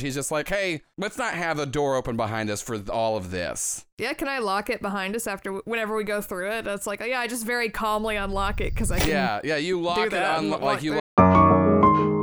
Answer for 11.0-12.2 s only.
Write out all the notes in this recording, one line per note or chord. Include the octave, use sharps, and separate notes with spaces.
F#2 D6
D#3 C#6
F#2
G#3
D#3 C6
G#3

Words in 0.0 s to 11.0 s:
He's just like, hey, let's not have the door open behind us for all of this. Yeah, can I lock it behind us after whenever we go through it? It's like, oh, yeah, I just very calmly unlock it because I can. Yeah, yeah. You lock it on, and like you through.